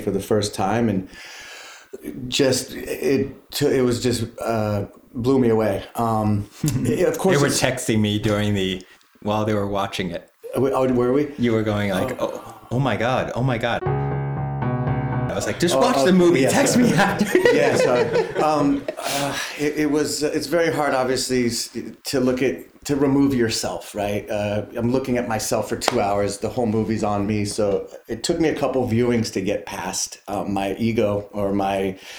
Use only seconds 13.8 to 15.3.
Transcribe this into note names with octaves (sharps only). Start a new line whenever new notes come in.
F#4
C#2 G#4
C#2
C#2
B2
C#2
B2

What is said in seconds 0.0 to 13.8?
for the first time, and just it it was just uh, blew me away. Um, of course, they were texting me during the while they were watching it. Oh, were we? You were going like, oh, oh, oh my god, oh my god.